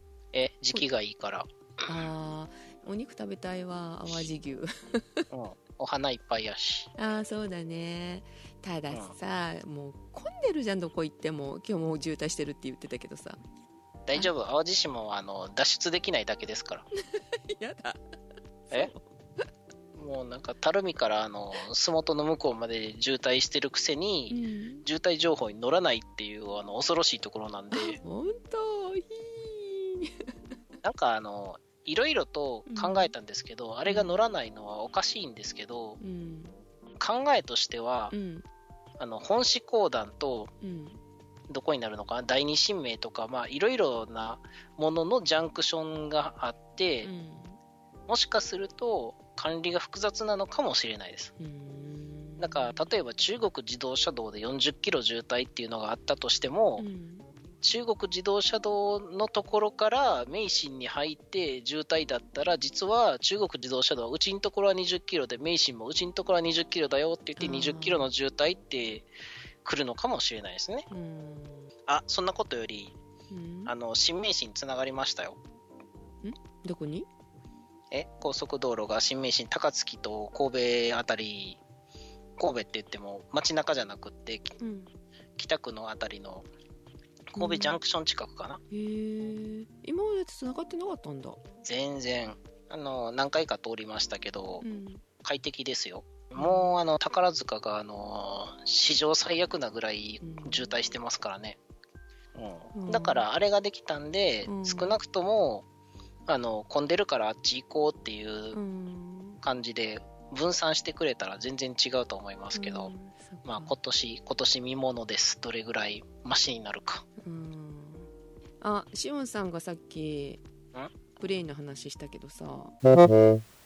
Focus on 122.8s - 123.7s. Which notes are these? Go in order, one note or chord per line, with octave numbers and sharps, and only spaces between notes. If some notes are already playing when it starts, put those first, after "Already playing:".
C3
F3
A2